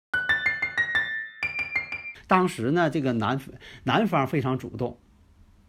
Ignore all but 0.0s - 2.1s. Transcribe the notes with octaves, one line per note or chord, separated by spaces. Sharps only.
F#6
A6
C7
C7
A#6
A6
D7
D7
C7
D7